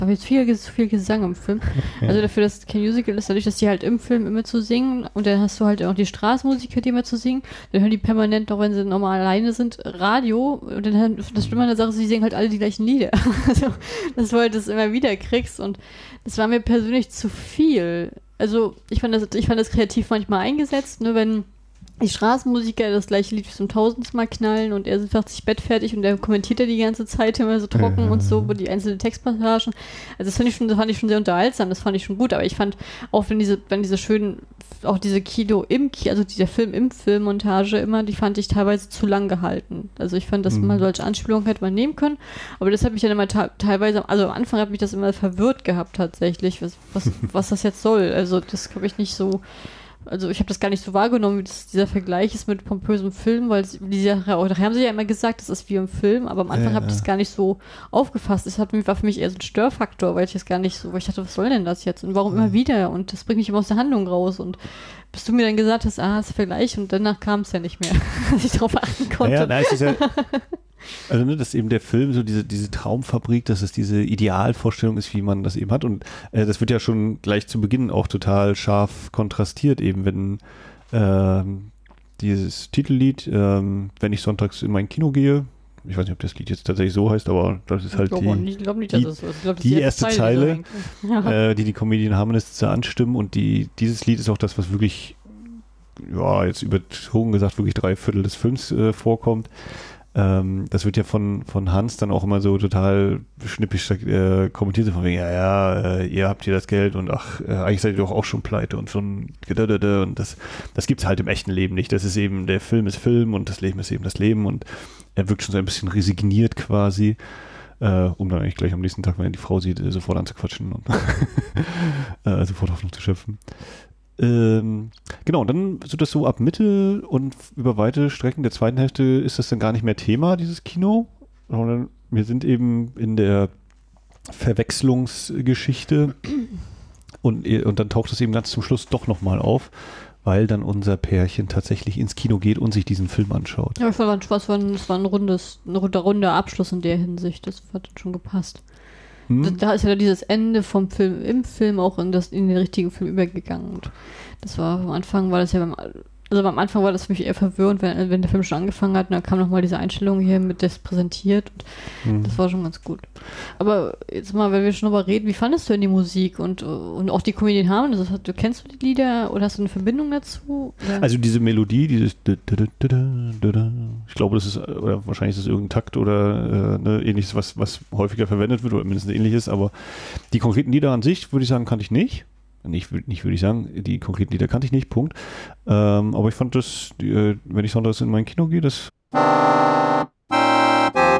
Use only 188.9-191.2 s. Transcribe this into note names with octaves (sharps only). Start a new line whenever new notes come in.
C3 D#3 B3 C4 D4
A#2 C#4 D#4 G5 C6 E6
D#2 F3 C4 G4 C5 G#5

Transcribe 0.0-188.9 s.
war jetzt viel, zu viel Gesang im Film. Also dafür, dass es kein Musical ist, dadurch, dass die halt im Film immer zu singen und dann hast du halt auch die Straßenmusiker, die immer zu singen, dann hören die permanent, auch wenn sie normal alleine sind, Radio und dann hören- das Schlimme an der Sache ist, sie singen halt alle die gleichen Lieder. Also, dass du halt das immer wieder kriegst und das war mir persönlich zu viel. Also ich fand das, ich fand das kreativ manchmal eingesetzt, ne, wenn die Straßenmusiker das gleiche Lied zum tausendsten Mal knallen und er macht sich bettfertig und der kommentiert er die ganze Zeit immer so trocken Ja. und so über die einzelnen Textpassagen. Also das fand ich schon, das fand ich schon sehr unterhaltsam, das fand ich schon gut, aber ich fand auch wenn diese, wenn diese schönen, auch diese Kino im also dieser Film im Filmmontage immer, die fand ich teilweise zu lang gehalten. Also ich fand, dass Mhm. man so als Anspielung hätte man nehmen können, aber das hat mich dann immer teilweise, also am Anfang hat mich das immer verwirrt gehabt tatsächlich, was, was, was das jetzt soll. Also das habe ich nicht so, also ich habe das gar nicht so wahrgenommen, wie das, dieser Vergleich ist mit pompösem Film, weil sie- die Sache auch, nachher haben sie ja immer gesagt, das ist wie im Film, aber am Anfang Ja. habe ich das gar nicht so aufgefasst. Es hat, war für mich eher so ein Störfaktor, weil ich das gar nicht so, weil ich dachte, was soll denn das jetzt und warum immer wieder und das bringt mich immer aus der Handlung raus und bis du mir dann gesagt hast, ah, das ist Vergleich und danach kam es ja nicht mehr, dass ich darauf achten konnte. Naja, nein, es ist ja, also ne, dass eben der Film so diese, diese Traumfabrik, dass es diese Idealvorstellung ist, wie man das eben hat. Und äh, das wird ja schon gleich zu Beginn auch total scharf kontrastiert, eben wenn ähm, dieses Titellied, ähm, wenn ich sonntags in mein Kino gehe, ich weiß nicht, ob das Lied jetzt tatsächlich so heißt, aber das ist halt glaube die, nicht, nicht, ist. Glaub, erste Zeile, hängt. ja. äh, die die Comedian Harmonists da anstimmen und die, dieses Lied ist auch das, was wirklich, ja, jetzt überzogen gesagt, wirklich drei Viertel des Films äh, vorkommt. Ähm, das wird ja von, von Hans dann auch immer so total schnippisch äh, kommentiert, so von wegen, ja, ja, äh, ihr habt hier das Geld und ach, äh, eigentlich seid ihr doch auch schon pleite und schon gedödödö und das, das gibt's halt im echten Leben nicht. Das ist eben, der Film ist Film und das Leben ist eben das Leben und er wirkt schon so ein bisschen resigniert quasi, äh, um dann eigentlich gleich am nächsten Tag, wenn er die Frau sieht, äh, sofort anzuquatschen und äh, sofort Hoffnung zu schöpfen. Ähm, genau, und dann wird das so ab Mitte und über weite Strecken der zweiten Hälfte ist das dann gar nicht mehr Thema, dieses Kino, sondern wir sind eben in der Verwechslungsgeschichte und, und dann taucht es eben ganz zum Schluss doch nochmal auf, weil dann unser Pärchen tatsächlich ins Kino geht und sich diesen Film anschaut. Ja, ich fand, es war, ein- war ein rundes, ein runder, runder Abschluss in der Hinsicht. Das hat schon gepasst. Hm? Da, ist ja dieses Ende vom Film im Film auch in, das, in den richtigen Film übergegangen. Und das war am Anfang war das ja beim also am Anfang war das für mich eher verwirrend, wenn, wenn der Film schon angefangen hat und dann kam nochmal diese Einstellung hier mit das präsentiert und Hm. das war schon ganz gut. Aber jetzt mal, wenn wir schon darüber reden, wie fandest du denn die Musik und, und auch die Comedian Harmon? Hat, du kennst du die Lieder oder hast du eine Verbindung dazu? Oder? Also diese Melodie, dieses ich glaube, das ist, oder wahrscheinlich ist es irgendein Takt oder äh, ne, ähnliches, was, was häufiger verwendet wird oder mindestens ähnliches, aber die konkreten Lieder an sich, würde ich sagen, kannte ich nicht. Nicht, nicht würde ich sagen, die konkreten Lieder kannte ich nicht, Punkt. Ähm, aber ich fand das, die, äh, wenn ich sonntags in mein Kino gehe, das